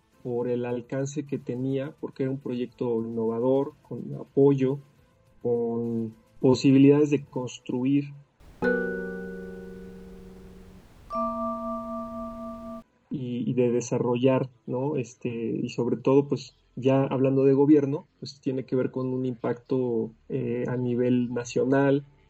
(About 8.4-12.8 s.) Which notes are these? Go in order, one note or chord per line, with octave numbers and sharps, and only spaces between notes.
F#3 B3 G4 A#4 B4 F#6
A#3 E5 D6